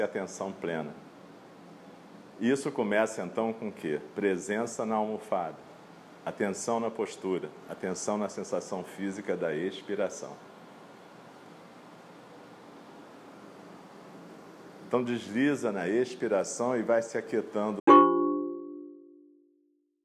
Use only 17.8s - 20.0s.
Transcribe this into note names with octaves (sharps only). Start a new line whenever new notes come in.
D4 F4 G4 C5 C#6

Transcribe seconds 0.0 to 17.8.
e atenção plena. Isso começa então com o quê? Presença na almofada, atenção na postura, atenção na sensação física da expiração. Então desliza na expiração e vai se aquietando